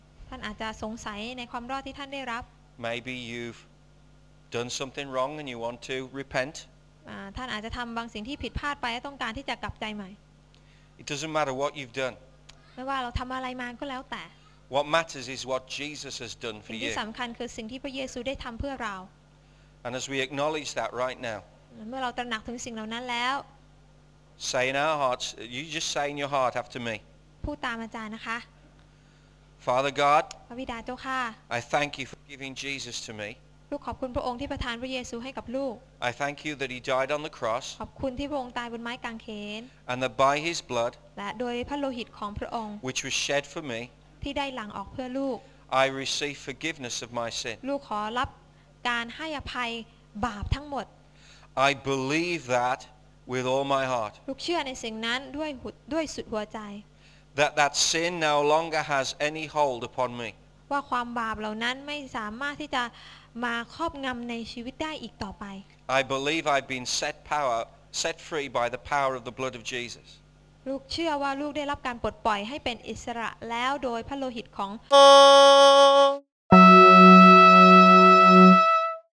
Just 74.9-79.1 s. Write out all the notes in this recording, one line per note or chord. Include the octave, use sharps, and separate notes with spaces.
C#4
F#3 E5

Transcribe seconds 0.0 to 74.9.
ท่านอาจจะสงสัยในความรอดที่ท่านได้รับ Maybe you've done something wrong and you want to repent. อ่าท่านอาจจะทำบางสิ่งที่ผิดพลาดไปและต้องการที่จะกลับใจใหม่ It doesn't matter what you've done. ไม่ว่าเราทำอะไรมาก็แล้วแต่ What matters is what Jesus has done for สิ่งที่ you. สำคัญคือสิ่งที่พระเยซูได้ทำเพื่อเรา And as we acknowledge that right now, เมื่อเราตระหนักถึงสิ่งเหล่านั้นแล้ว say in our hearts, you just say in your heart after me, พูดตามอาจารย์นะคะ Father God, พระบิดาเจ้าค่ะ I thank you for giving Jesus to me. ลูกขอบคุณพระองค์ที่ประทานพระเยซูให้กับลูก I thank you that he died on the cross ขอบคุณที่พระองค์ตายบนไม้กางเข น and that by his blood, และโดยพระโลหิตของพระองค์ which was shed for me, ที่ได้หลั่งออกเพื่อลูก I receive forgiveness of my sin. ลูกขอรับการให้อภัยบาปทั้งหมด I believe that with all my heart. ลูกเชื่อในสิ่งนั้นด้วยหุด้วยสุดหัวใจ That that sin no longer has any hold upon me. ว่าความบาปเหล่านั้นไม่สามารถที่จะมาครอบงำในชีวิตได้อีกต่อไป I believe I've been set power, set free by the power of the blood of Jesus. ลูกเชื่อว่าลูกได้รับการปลดปล่อยให้เป็นอิสระแล้วโดยพระโลหิตของ